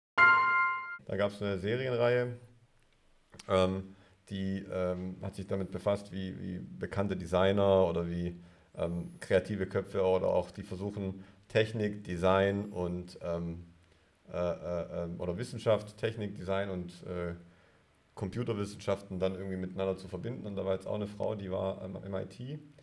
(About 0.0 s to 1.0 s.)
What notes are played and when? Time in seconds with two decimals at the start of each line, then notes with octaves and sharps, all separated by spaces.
0.18 C6 F6 C7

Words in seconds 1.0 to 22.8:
Da gab es eine Serienreihe, ähm, die ähm, hat sich damit befasst, wie, wie bekannte Designer oder wie ähm, kreative Köpfe oder auch die versuchen, Technik, Design und ähm, äh, äh, ähm, oder Wissenschaft, Technik, Design und äh, Computerwissenschaften dann irgendwie miteinander zu verbinden. Und da war jetzt auch eine Frau, die war am MIT